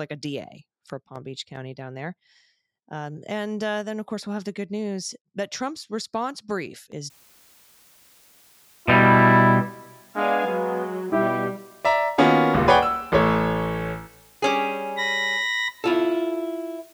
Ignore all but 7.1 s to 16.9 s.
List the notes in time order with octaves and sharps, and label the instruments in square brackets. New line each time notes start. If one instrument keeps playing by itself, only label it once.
[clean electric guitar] B2 G3 [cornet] E4
[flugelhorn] G#3 [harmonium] B3 [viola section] D4 F5 G#5
[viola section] F#3 [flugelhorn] G#3
[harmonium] B2 [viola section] G3 [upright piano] E4 E5 [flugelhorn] G4
[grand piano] D5 E5 A#5
D#3 A#3 B3 C#4 F4 F#4
D#1 C#2
G#4 B4 C#5 D5 F#5 G5
E6
A1 A3 C#5
[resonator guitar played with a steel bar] G3 C#4 G#4
[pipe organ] B5 A#6
[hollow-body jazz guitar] E4 F4 A4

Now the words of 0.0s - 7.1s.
like a DA for Palm Beach County down there. Um, and uh, then, of course, we'll have the good news that Trump's response brief is